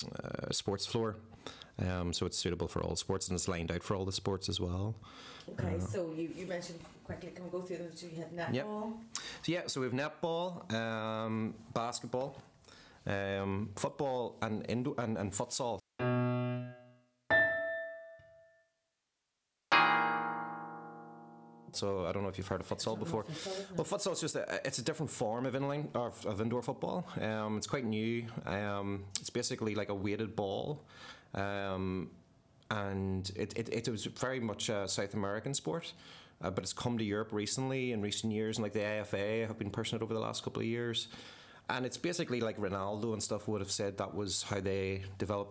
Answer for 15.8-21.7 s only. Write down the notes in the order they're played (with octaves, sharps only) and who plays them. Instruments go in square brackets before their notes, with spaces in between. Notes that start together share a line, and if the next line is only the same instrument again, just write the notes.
[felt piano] B2
[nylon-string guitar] E5 [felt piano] A6
[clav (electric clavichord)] A#2 D#3 E3 A#3 G#4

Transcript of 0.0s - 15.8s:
uh, sports floor. Um, so it's suitable for all sports and it's lined out for all the sports as well. Okay, so you, you mentioned quickly. Can we go through them? So you had netball. Yep. So yeah, so we have netball, um, basketball, um, football, and, indo- and and futsal.